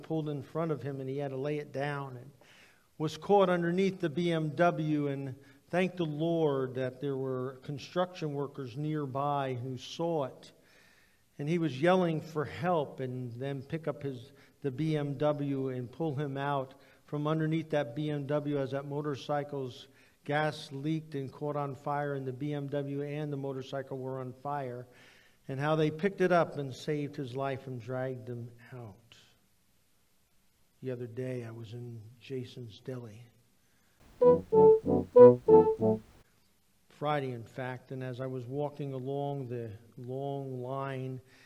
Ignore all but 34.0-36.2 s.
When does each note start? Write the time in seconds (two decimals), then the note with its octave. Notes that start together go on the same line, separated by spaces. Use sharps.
34.21 F#2 E3 B3 B4
34.52 F#2 D3 F#3 A4
34.85 F#2 D3 B3
35.16 B2 B3 B4
35.47 F#2 E3 B3 A4
35.79 A2 F#3 A3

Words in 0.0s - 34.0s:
pulled in front of him and he had to lay it down and was caught underneath the BMW and Thank the Lord that there were construction workers nearby who saw it. And he was yelling for help and then pick up his the BMW and pull him out from underneath that BMW as that motorcycle's gas leaked and caught on fire and the BMW and the motorcycle were on fire and how they picked it up and saved his life and dragged him out. The other day I was in Jason's Deli